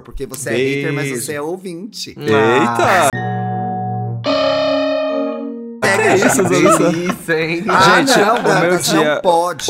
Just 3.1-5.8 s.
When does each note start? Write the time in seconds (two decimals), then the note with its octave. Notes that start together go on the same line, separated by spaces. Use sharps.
3.13 A#2 F#3 G#4 F#5
4.26 C#4 D5 D#5 A5 E6
5.09 A#3 A#4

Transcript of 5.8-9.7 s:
segue que isso, delícia, hein? Ah, Gente, não, o Dantas, meu dia- não pode.